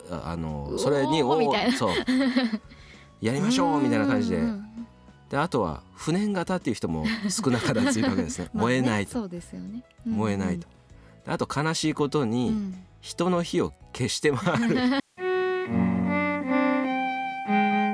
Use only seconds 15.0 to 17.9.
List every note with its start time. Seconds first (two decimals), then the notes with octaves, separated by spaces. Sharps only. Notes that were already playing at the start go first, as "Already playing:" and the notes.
15.20 F#4
15.70 F#2 A#2
16.07 D4
16.45 C4 D4
16.88 G5
17.46 G#3 G5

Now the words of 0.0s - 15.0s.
あのーそれにおーみたいな。そう。やりましょうみたいな感じでであとは不燃型っていう人も少なからずいるわけですね。まあね燃えないと、そうですよね。燃えないと。であと悲しいことうんに、うん。人の火を消して回る